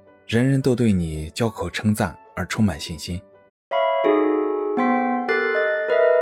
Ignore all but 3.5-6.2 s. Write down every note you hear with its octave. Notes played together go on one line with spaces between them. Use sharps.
C#5 E5 F5 B5 C#6
D#4 F#4 G#4 A4
B3 C5 G5 C6 B6
G4 A4 A#4 F#6 A6 C7
D#5 A6
A#4 B4 D#5 E5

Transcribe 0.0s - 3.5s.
人人都对你交口称赞而充满信心。